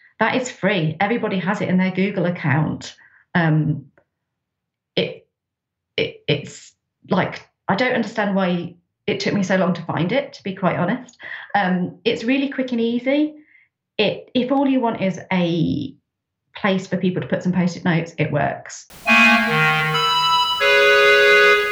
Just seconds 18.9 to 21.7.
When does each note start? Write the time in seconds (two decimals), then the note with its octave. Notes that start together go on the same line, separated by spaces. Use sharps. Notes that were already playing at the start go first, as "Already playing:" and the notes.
19.07 A3 A#3 G#5
19.49 D#3
19.94 B5 E6
20.60 G#4 B4 C#5